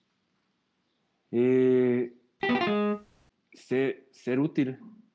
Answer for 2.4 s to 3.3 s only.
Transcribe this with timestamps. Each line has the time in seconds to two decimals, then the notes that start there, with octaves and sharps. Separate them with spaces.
2.43 G4
2.49 B3
2.55 G4
2.61 F4
2.67 G#3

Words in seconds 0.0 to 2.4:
eh,